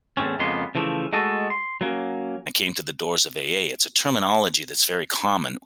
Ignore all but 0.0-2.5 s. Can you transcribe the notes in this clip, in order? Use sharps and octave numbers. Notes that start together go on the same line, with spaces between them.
E2 A2 C#3 C4 C#4
F2 C#3 G#3 A#3 B3 C6
C#3 E3 F3 A3
G#3 A3 F#4 A4 D#5
C6
F#3 A#3 C#4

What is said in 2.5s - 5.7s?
I came to the doors of AA. It's a terminology that's very common.